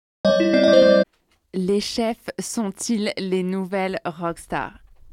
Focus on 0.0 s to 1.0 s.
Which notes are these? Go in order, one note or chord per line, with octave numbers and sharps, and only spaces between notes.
G3 C#5 D#5
E4
C4 D5
G3 D#5
C5 D5
G3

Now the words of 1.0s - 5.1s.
Les chefs sont-ils les nouvelles rockstars?